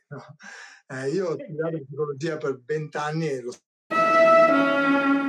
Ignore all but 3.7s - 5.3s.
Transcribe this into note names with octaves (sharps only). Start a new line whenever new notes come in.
E5
C#4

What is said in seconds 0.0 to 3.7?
No? Eh, io ho studiato psicologia per 20 anni e lo